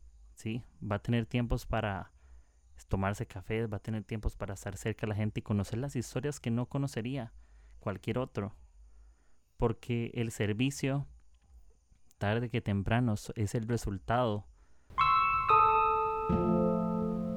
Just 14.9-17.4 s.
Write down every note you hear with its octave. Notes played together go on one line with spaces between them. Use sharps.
C6 C#6 E6
A4 D#6 E6
F3 A3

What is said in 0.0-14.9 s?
¿sí? Va a tener tiempos para tomarse café, va a tener tiempos para estar cerca de la gente y conocer las historias que no conocería cualquier otro. Porque el servicio, tarde que temprano, es el resultado